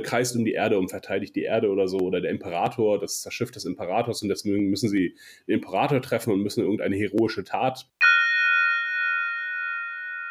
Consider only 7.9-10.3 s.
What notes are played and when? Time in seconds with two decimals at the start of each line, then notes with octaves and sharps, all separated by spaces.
8.01 F6 F#6 A#6 D#7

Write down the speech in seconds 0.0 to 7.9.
kreist um die Erde und verteidigt die Erde oder so, oder der Imperator, das ist das Schiff des Imperators und deswegen müssen sie den Imperator treffen und müssen irgendeine heroische Tat